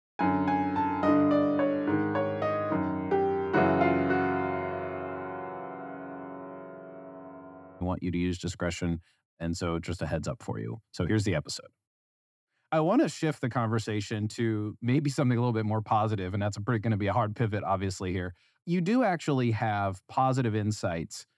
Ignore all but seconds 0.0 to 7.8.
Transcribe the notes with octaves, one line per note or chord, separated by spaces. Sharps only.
F#2 D3 G#5
G#5
A5
G2 D3 D#5
D5
C#5
G#2 D#3
C#5
D#5
F#2 D#3
G4
F#2 C#3 E3 F#4
F4
F#4